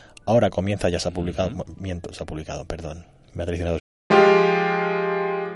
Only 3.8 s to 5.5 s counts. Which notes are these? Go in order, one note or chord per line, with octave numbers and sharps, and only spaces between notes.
F3 G#3 F4 G4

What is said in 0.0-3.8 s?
Ahora comienza, ya se ha publicado, miento, se ha publicado, perdón, me ha traicionado el